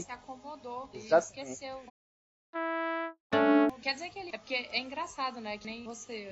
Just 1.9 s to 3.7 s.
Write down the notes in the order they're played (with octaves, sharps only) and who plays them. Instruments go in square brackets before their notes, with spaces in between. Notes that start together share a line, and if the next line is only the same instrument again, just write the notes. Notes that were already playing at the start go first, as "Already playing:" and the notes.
[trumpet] E4
[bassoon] A3 [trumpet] C#4 [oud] D4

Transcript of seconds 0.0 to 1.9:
se acomodou e Exatamente. esqueceu.